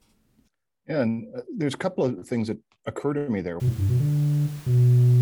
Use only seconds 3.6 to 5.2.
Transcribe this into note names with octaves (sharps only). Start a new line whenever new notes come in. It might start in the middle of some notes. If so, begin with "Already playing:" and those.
B2
A2
G2
B2
D3
B2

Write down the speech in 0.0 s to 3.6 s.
And uh, there's a couple of things that occur to me there.